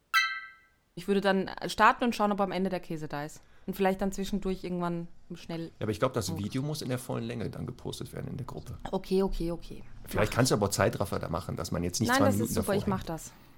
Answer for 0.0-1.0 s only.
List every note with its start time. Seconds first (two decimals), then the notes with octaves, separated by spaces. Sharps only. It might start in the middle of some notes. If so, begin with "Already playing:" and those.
0.14 E6 G6 B6 C7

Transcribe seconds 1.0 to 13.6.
Ich würde dann starten und schauen, ob am Ende der Käse da ist. Und vielleicht dann zwischendurch irgendwann schnell. Ja, aber ich glaube, das Video muss in der vollen Länge dann gepostet werden in der Gruppe. Okay, okay, okay. Vielleicht kannst du aber Zeitraffer da machen, dass man jetzt nicht Nein, zwei das Minuten ist super, ich mache das.